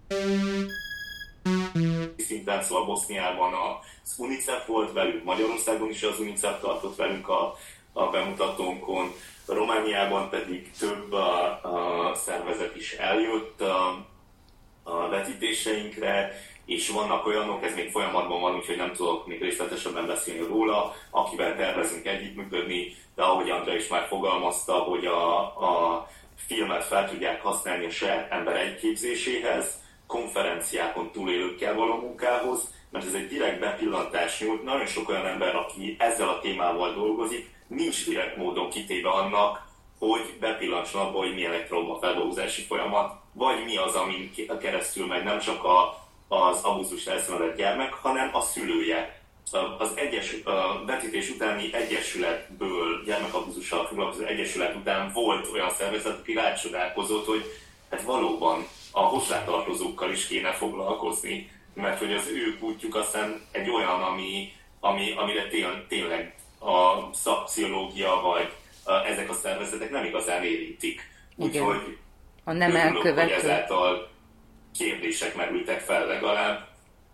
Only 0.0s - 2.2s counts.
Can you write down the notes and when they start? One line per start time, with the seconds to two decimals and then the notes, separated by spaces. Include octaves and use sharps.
0.10 G3
0.69 G#6
1.45 F#3
1.75 E3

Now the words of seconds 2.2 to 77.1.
szinten, szóval Boszniában az UNICEF volt velünk, Magyarországon is az UNICEF tartott velünk a, a bemutatónkon, Romániában pedig több a, a szervezet is eljött, a vetítéseinkre, és vannak olyanok, ez még folyamatban van, úgyhogy nem tudok még részletesebben beszélni róla, akivel tervezünk együttműködni, de ahogy Andrea is már fogalmazta, hogy a, a filmet fel tudják használni a saját ember képzéséhez, konferenciákon túlélőkkel való munkához, mert ez egy direkt bepillantás nyújt. Nagyon sok olyan ember, aki ezzel a témával dolgozik, nincs direkt módon kitéve annak, hogy bepillantson abba, hogy milyen egy traumafeldolgozási folyamat, vagy mi az, amin keresztül meg nem csak a az abúzus elszenvedett gyermek, hanem a szülője. Az egyes, a vetítés utáni egyesületből, gyermekabúzussal foglalkozó egyesület után volt olyan szervezet, aki rácsodálkozott, hogy hát valóban a hozzátartozókkal is kéne foglalkozni, mert hogy az ő útjuk aztán egy olyan, ami, ami, amire tény, tényleg a szakpszichológia vagy a, ezek a szervezetek nem igazán érintik. Úgyhogy a nem elkövető. Hogy ezáltal kérdések merültek fel legalább.